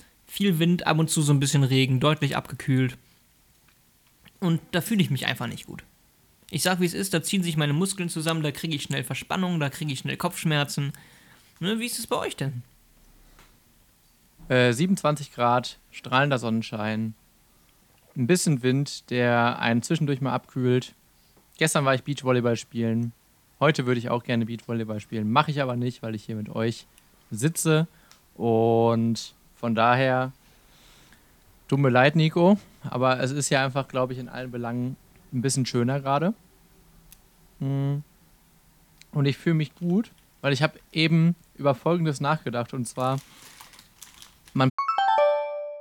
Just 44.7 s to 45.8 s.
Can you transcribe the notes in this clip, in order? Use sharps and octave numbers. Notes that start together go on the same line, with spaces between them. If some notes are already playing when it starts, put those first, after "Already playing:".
C#6
E6
G5
A5
D5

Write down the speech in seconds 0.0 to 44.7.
Viel Wind, ab und zu so ein bisschen Regen, deutlich abgekühlt. Und da fühle ich mich einfach nicht gut. Ich sag, wie es ist, da ziehen sich meine Muskeln zusammen, da kriege ich schnell Verspannung, da kriege ich schnell Kopfschmerzen. Ne, wie ist es bei euch denn? Äh, 27 Grad, strahlender Sonnenschein, ein bisschen Wind, der einen zwischendurch mal abkühlt. Gestern war ich Beachvolleyball spielen. Heute würde ich auch gerne Beachvolleyball spielen. Mache ich aber nicht, weil ich hier mit euch sitze. Und von daher, mir leid, Nico. Aber es ist ja einfach, glaube ich, in allen Belangen ein bisschen schöner gerade. Hm. Und ich fühle mich gut, weil ich habe eben über Folgendes nachgedacht. Und zwar, man